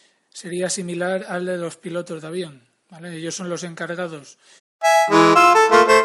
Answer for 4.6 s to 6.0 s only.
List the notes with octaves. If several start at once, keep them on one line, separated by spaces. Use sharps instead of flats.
E5 G#5
E3 G#3
F4 E6
A4
A3 A#3 F4
A3 C5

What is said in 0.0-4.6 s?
sería similar al de los pilotos de avión. Ellos son los encargados